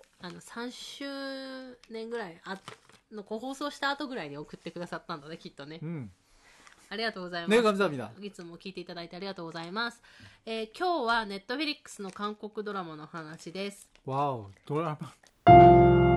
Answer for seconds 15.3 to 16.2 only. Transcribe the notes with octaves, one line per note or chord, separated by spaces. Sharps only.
C2 C3 F3 F5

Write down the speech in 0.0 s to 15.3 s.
あの、3周年ぐらい、あ の、ご放送した後ぐらいに送ってくださったんだね、きっとね。うん。ありがとうございます。 ね、감사합니 다。 いつも聞いていただいてありがとうございます。えー、今日はネットフィリックスの韓国ドラマの話です。わお、ドラマ、